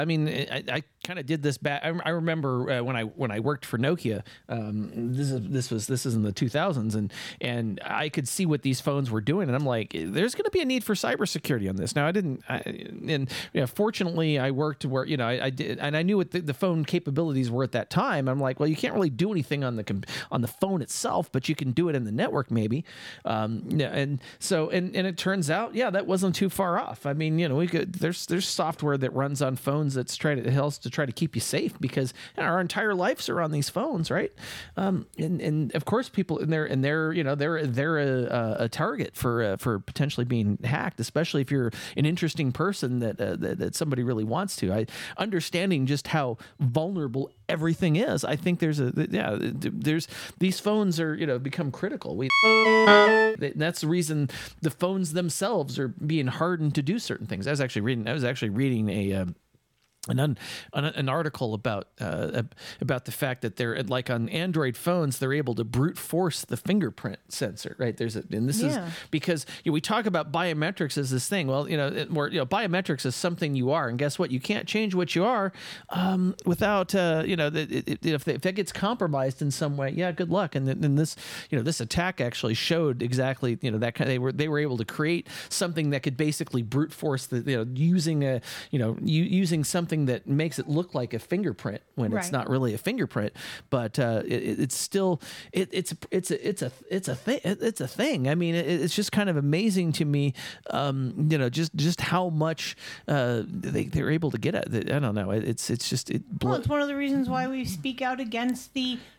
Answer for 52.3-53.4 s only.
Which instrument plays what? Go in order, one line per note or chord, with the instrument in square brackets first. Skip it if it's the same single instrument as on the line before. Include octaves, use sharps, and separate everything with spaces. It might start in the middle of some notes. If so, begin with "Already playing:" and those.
Already playing: [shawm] C#6
[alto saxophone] A3
[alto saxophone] A3 [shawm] B5
[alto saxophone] G#3
[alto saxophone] A3 [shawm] A5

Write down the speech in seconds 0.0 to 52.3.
mean, I, I kind of did this back. I, I remember uh, when I when I worked for Nokia. Um, this is this was this is in the 2000s, and and I could see what these phones were doing, and I'm like, there's going to be a need for cybersecurity on this. Now I didn't, I, and yeah, fortunately I worked where you know I, I did, and I knew what the, the phone capabilities were at that time. I'm like, well, you can't really do anything on the on the phone itself, but you can do it in the network maybe. Um, yeah, and so and and it turns out, yeah, that wasn't too far off. I mean, you know, we could there's there's software that runs on phones that's trying to helps to try to keep you safe because our entire lives are on these phones, right? Um, and and of course, people and they're and they're you know they're they're a, a target for uh, for potentially being hacked, especially if you're an interesting person that, uh, that that somebody really wants to. I understanding just how vulnerable everything is. I think there's a yeah. There's these phones are you know become critical. We